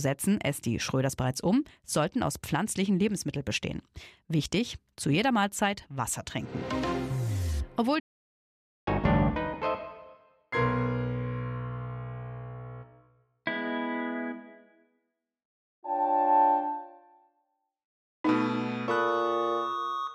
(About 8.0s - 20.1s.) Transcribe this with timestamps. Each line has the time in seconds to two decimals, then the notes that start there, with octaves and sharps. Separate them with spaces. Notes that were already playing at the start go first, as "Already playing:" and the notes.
8.87 G1 D#4 F#4 C#5 G#5
9.04 A1 D2 G2 D4 C#5
9.36 D#4 B4
9.62 A4 C5 D#5 E5
10.52 B1 B3 A#4 C6 G#6 C7
13.47 G#3 B3 E4
15.86 D4 F4 C#5 G5 A5
18.24 B2 A3 B3 D#4
18.88 A#2 A4 B5 C#6 D#6 F#6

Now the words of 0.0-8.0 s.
setzen es die Schröders bereits um, sollten aus pflanzlichen Lebensmitteln bestehen. Wichtig, zu jeder Mahlzeit Wasser trinken. Obwohl